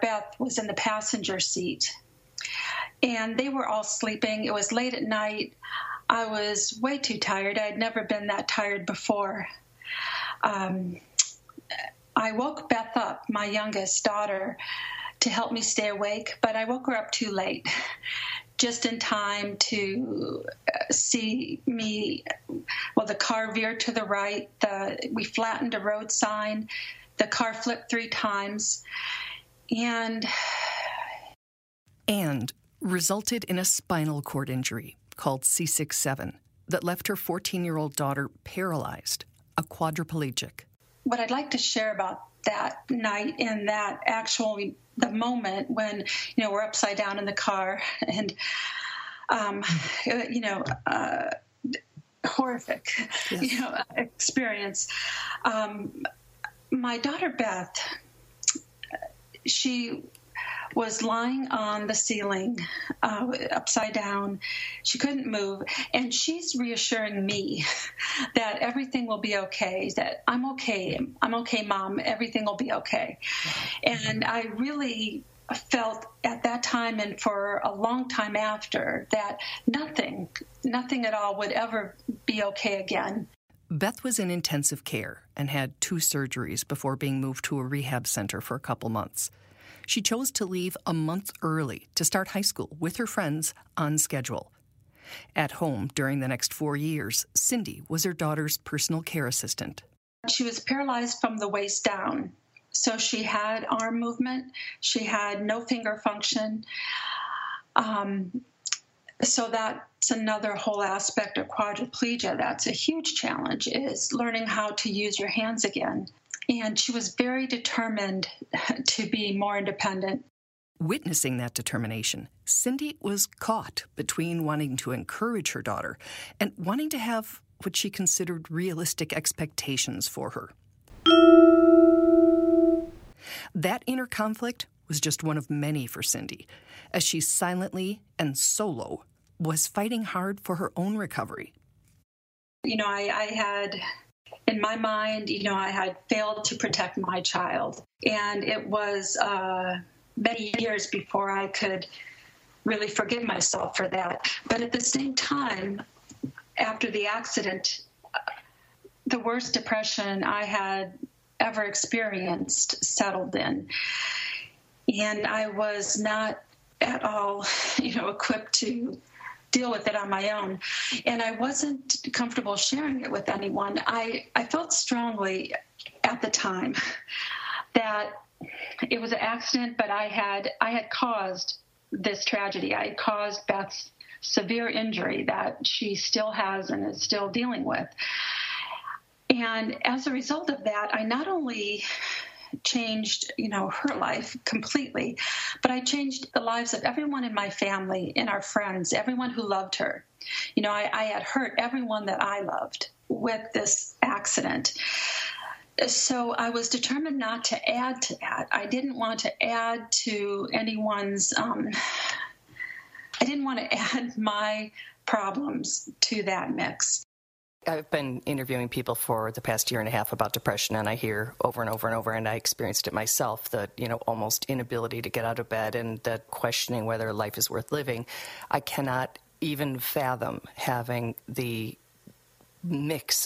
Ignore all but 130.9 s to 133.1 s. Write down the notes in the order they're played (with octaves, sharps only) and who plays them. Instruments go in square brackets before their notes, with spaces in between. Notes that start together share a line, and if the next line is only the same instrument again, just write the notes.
[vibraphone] E4 F4 E5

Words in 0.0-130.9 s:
Beth, was in the passenger seat and they were all sleeping. It was late at night. I was way too tired. I had never been that tired before. Um, I woke Beth up, my youngest daughter, to help me stay awake, but I woke her up too late, just in time to uh, see me. Well, the car veered to the right. The we flattened a road sign. The car flipped three times, and and resulted in a spinal cord injury called C67 that left her 14 year old daughter paralyzed, a quadriplegic. What I'd like to share about that night and that actually the moment when you know we're upside down in the car and um, you know uh, horrific yes. you know experience um, my daughter beth she was lying on the ceiling, uh, upside down. She couldn't move. And she's reassuring me that everything will be okay, that I'm okay. I'm okay, mom. Everything will be okay. And I really felt at that time and for a long time after that nothing, nothing at all would ever be okay again. Beth was in intensive care and had two surgeries before being moved to a rehab center for a couple months. She chose to leave a month early to start high school with her friends on schedule. At home during the next four years, Cindy was her daughter's personal care assistant. She was paralyzed from the waist down. So she had arm movement, she had no finger function. Um, so that's another whole aspect of quadriplegia that's a huge challenge is learning how to use your hands again and she was very determined to be more independent Witnessing that determination, Cindy was caught between wanting to encourage her daughter and wanting to have what she considered realistic expectations for her.